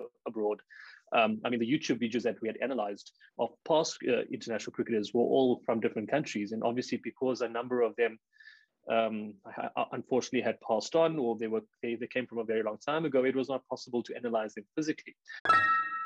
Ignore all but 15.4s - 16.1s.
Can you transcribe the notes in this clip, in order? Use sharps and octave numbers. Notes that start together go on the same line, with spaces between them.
E6 G#6 A#6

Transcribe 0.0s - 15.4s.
abroad. Um, I mean, the YouTube videos that we had analyzed of past uh, international cricketers were all from different countries, and obviously because a number of them um, unfortunately had passed on or they were they, they came from a very long time ago, it was not possible to analyze them physically.